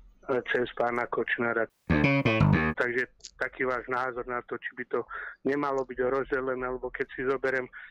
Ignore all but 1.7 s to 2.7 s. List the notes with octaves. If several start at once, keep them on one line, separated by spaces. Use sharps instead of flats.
D2
C#3
A2
G1
D#2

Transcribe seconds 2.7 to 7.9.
Takže taký váš názor na to, či by to nemalo byť rozdelené, alebo keď si zoberiem